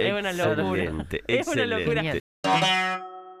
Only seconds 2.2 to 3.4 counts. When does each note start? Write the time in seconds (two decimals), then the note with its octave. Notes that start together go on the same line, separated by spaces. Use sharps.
2.44 F#2
2.53 E3
2.62 F#3